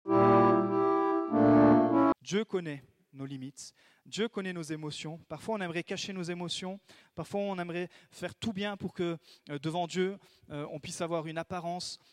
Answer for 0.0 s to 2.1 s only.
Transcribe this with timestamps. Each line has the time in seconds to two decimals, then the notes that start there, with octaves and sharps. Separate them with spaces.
0.08 A#2 G3 E4 G4
0.68 E4 G4
1.30 A#2 A3 A#3 D4
1.90 C#4 E4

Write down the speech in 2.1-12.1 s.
Dieu connaît nos limites. Dieu connaît nos émotions. Parfois, on aimerait cacher nos émotions. Parfois, on aimerait faire tout bien pour que euh, devant Dieu, euh, on puisse avoir une apparence.